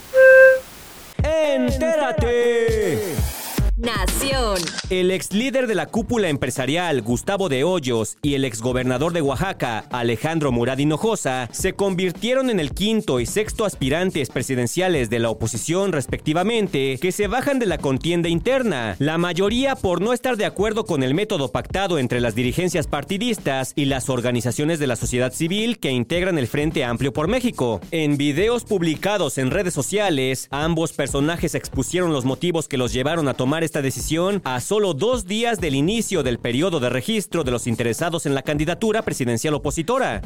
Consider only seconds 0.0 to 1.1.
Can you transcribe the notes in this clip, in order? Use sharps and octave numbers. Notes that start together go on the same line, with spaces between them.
C5